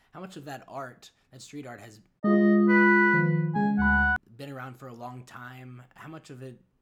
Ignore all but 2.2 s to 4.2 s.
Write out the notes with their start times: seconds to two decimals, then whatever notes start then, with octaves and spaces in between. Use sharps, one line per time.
2.24 G#3 F4 D#5
2.69 B4
3.13 D#3 F3
3.55 C#3 G#3 G#5
3.78 D2 F#5 B5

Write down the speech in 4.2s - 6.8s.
been around for a long time? How much of it